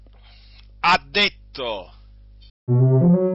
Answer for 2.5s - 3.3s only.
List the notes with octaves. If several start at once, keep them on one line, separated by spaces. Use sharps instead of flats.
B2
C3
C3
F3
F#3